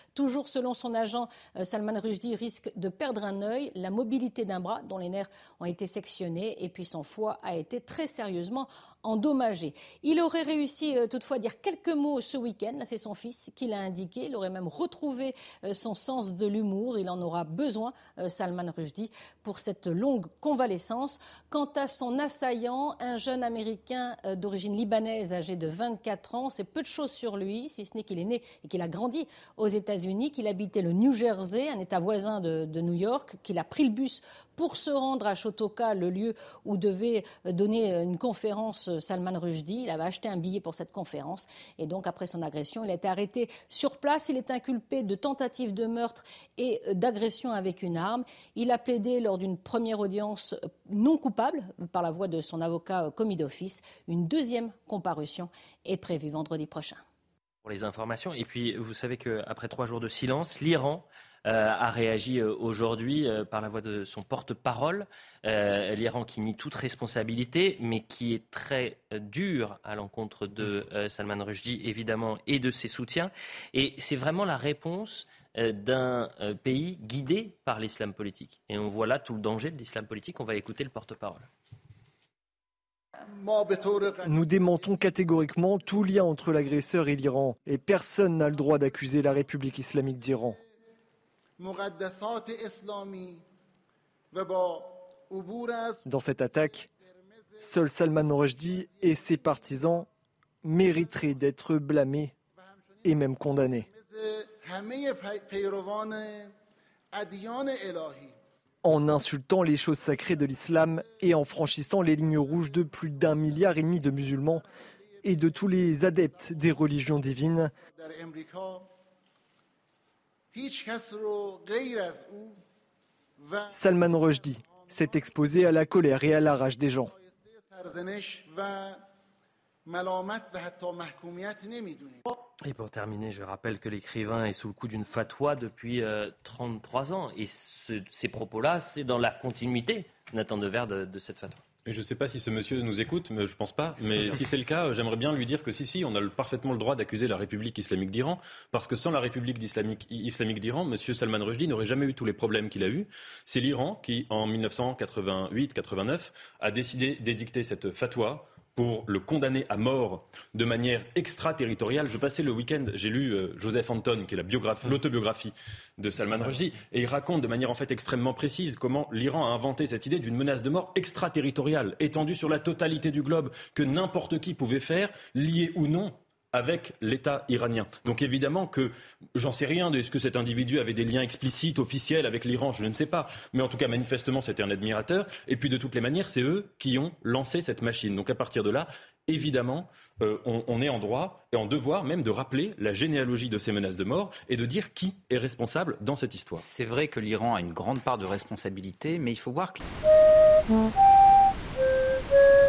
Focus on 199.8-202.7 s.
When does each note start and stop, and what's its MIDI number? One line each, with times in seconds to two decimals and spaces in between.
200.04 200.59 75
200.68 200.86 57
200.97 201.48 79
201.77 202.17 72
202.31 202.65 73